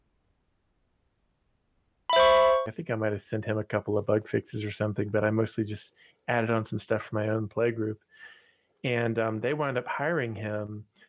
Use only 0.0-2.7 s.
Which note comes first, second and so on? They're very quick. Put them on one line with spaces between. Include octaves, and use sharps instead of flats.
B5 E5 C5 C#6